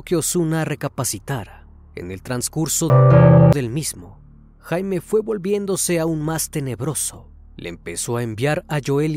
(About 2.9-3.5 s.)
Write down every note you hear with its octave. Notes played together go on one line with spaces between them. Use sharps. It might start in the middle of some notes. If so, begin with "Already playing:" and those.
Already playing: C3 B4 D5
E2